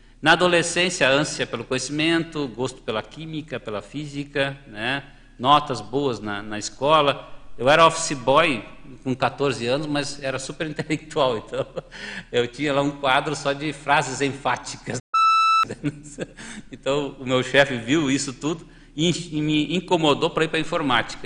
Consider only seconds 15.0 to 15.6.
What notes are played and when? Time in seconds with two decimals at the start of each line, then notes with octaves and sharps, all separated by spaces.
15.14 E6